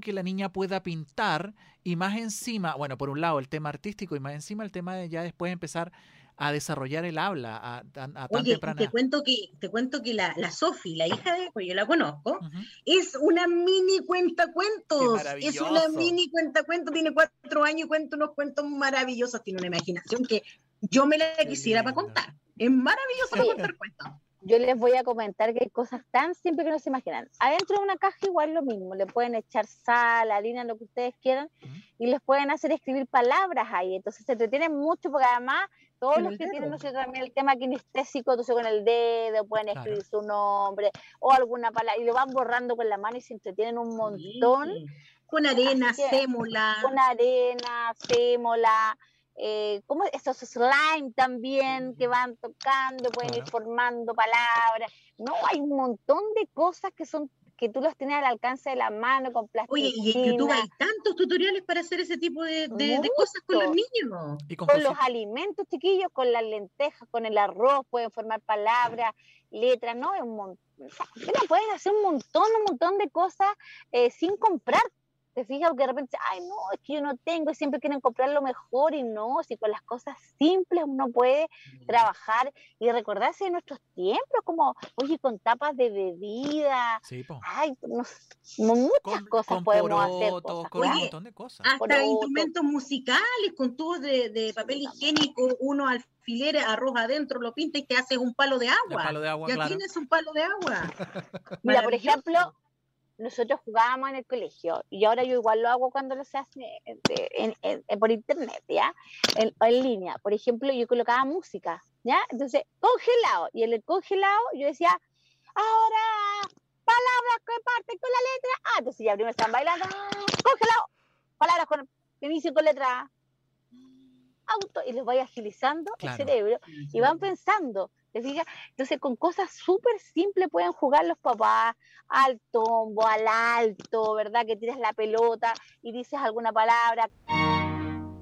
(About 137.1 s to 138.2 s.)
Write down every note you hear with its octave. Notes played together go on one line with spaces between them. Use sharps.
F#2 D#3 A#3 D#4 A#5 C#6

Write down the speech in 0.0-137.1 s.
que la niña pueda pintar y más encima, bueno, por un lado el tema artístico y más encima el tema de ya después empezar a desarrollar el habla a, a, tan temprana. Te cuento que, te cuento que la, la Sofi, la hija de, pues yo la conozco, es una mini cuentacuentos. Es una mini cuentacuentos, tiene cuatro años y cuenta unos cuentos maravillosos, tiene una imaginación que yo me la quisiera para contar. Es maravilloso para contar cuentos yo les voy a comentar que hay cosas tan simples que no se imaginan. Adentro de una caja igual lo mismo, le pueden echar sal, harina, lo que ustedes quieran, y les pueden hacer escribir palabras ahí. Entonces se entretienen mucho porque además todos los que tienen no sé, también el tema kinestésico, entonces con el dedo pueden escribir su nombre o alguna palabra y lo van borrando con la mano y se entretienen un montón. Con arena, sémola. Con arena, sémola eh, como esos slime también que van tocando, pueden ir formando palabras. No, hay un montón de cosas que son que tú los tienes al alcance de la mano con plástico. Oye, y en YouTube hay tantos tutoriales para hacer ese tipo de, cosas con los niños. con, los alimentos chiquillos, con las lentejas, con el arroz, pueden formar palabras, letras, ¿no? Es un montón. pueden hacer un montón, un montón de cosas eh, sin comprar te fijas que de repente, ay, no, es que yo no tengo, y siempre quieren comprar lo mejor y no, si con las cosas simples uno puede trabajar y recordarse de nuestros tiempos, como, oye, con tapas de bebida, sí, ay, muchas cosas podemos hacer. con un montón de cosas. Hasta instrumentos musicales, con tubos de, papel higiénico, uno alfileres, arroz adentro, lo pinta y te haces un palo de agua. Palo de agua ya tienes un palo de agua. Mira, por ejemplo, nosotros jugábamos en el colegio y ahora yo igual lo hago cuando lo se hace por internet, ¿ya? En, línea. Por ejemplo, yo colocaba música, ¿ya? Entonces, congelado. Y en el congelado yo decía, ahora, palabras que parten con la letra Ah, entonces ya primero están bailando, congelado, palabras con, que inician con letra auto, y les voy agilizando el cerebro y van pensando. Entonces, con cosas súper simples pueden jugar los papás al tombo, al alto, ¿verdad? Que tienes la pelota y dices alguna palabra,